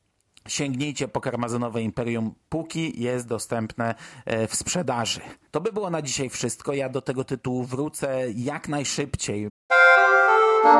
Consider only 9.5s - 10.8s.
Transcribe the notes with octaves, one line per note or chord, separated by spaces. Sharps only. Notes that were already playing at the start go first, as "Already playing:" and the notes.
C5 F5 G5
G4
A4
A#3 D4